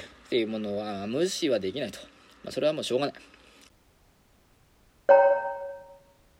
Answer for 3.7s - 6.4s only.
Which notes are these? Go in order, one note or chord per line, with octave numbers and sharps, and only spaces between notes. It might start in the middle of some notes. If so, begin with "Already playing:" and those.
C#5 G5 A#5